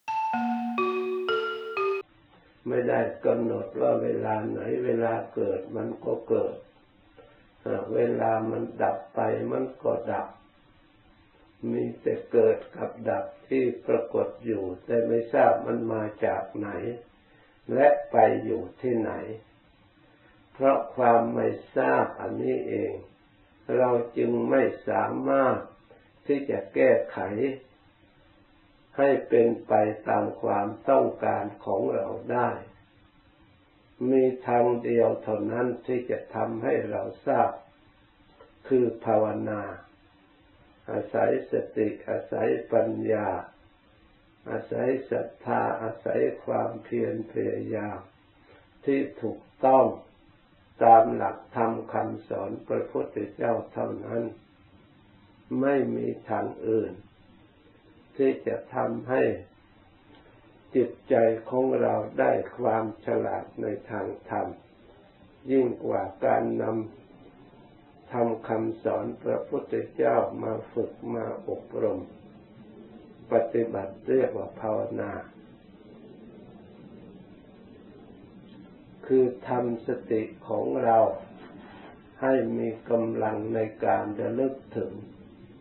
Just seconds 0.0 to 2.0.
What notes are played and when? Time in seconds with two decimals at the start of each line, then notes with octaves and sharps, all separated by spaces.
0.08 A5
0.33 A#3
0.78 F#4
1.29 A4
1.77 G4